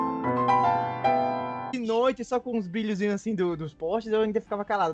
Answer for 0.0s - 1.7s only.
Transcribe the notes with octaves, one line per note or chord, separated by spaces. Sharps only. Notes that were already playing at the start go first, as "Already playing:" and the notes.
Already playing: E3 A3 C4 A5 C6
B2 B3 B5
C6
G5 B5
F5 A5
B2 B3 E5 G5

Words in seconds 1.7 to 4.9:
fosse de noite, só com uns brilhozinhos assim do- dos postes, eu ainda ficava calado,